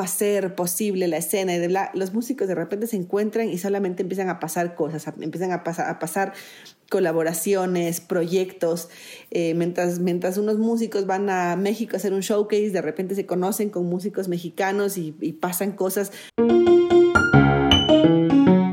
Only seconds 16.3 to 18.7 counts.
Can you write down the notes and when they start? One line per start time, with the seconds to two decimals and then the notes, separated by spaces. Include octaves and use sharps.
16.38 A#3
16.49 F4
16.67 F4
16.90 F4
17.15 F6
17.33 C#2
17.71 F#7
17.89 D#4
18.04 E3
18.30 C#4
18.47 F#3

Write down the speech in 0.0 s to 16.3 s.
hacer posible la escena y de los músicos de repente se encuentran y solamente empiezan a pasar cosas, empiezan a pasar, a pasar colaboraciones, proyectos, eh, mientras, mientras unos músicos van a México a hacer un showcase, de repente se conocen con músicos mexicanos y, pasan cosas.